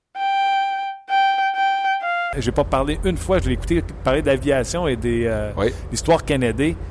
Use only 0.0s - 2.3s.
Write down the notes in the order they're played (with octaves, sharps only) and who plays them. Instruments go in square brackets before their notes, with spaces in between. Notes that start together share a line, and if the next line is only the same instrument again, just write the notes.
[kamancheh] G5
G5
G5
F5